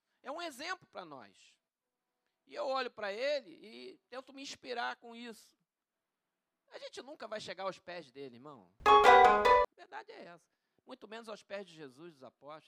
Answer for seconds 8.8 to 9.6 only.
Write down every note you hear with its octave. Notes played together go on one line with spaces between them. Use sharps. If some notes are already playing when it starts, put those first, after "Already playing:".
G#4 C#6
A#3 G4 B4 F#5
G#3
B4 D5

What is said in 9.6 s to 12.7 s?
A verdade é essa. Muito menos aos pés de Jesus, dos apóstolos.